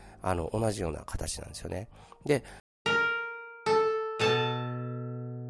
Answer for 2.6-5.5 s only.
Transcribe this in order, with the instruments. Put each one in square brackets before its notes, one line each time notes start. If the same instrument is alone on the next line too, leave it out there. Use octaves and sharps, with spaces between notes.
[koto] A#4
A4
B2 A4 A5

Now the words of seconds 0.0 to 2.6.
あの、同じような形なんですよね。で、